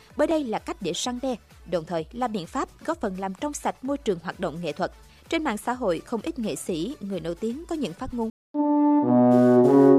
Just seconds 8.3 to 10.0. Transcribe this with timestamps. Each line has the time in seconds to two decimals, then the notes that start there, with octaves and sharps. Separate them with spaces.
8.55 D4
9.02 B2
9.32 F#4
9.64 C#3 F#4